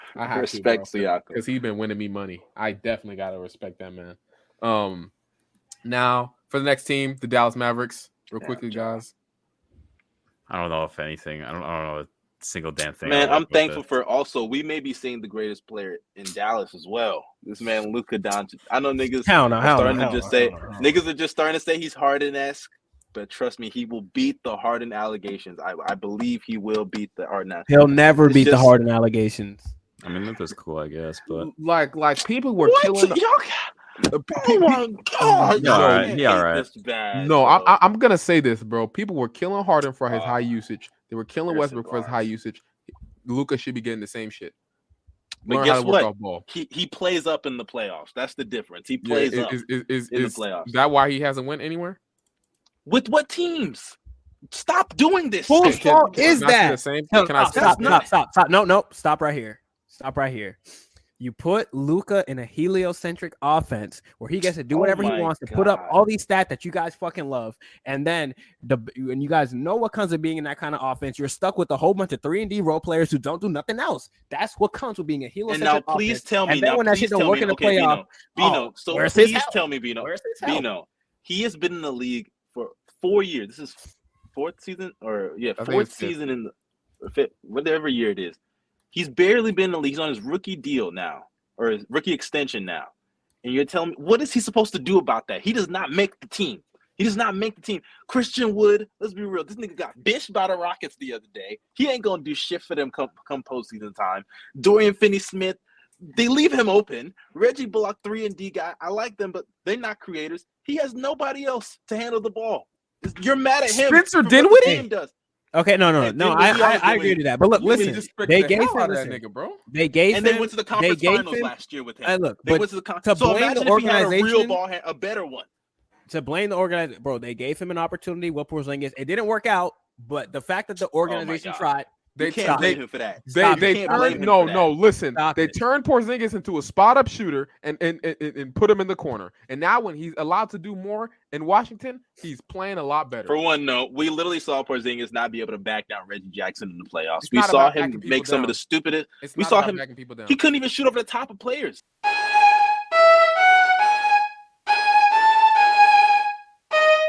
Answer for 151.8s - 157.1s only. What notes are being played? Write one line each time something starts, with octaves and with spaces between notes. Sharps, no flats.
G#5
E5
F#5
G#5
G#5
A5
G#5
D#5